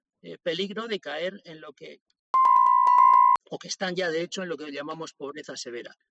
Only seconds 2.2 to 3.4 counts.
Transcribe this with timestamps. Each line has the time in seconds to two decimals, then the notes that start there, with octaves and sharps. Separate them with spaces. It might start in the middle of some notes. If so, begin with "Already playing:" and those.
2.34 C6
2.45 B5
2.56 C6
2.66 B5
2.87 B5
2.98 C6
3.14 B5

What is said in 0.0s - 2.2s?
eh, peligro de caer en lo que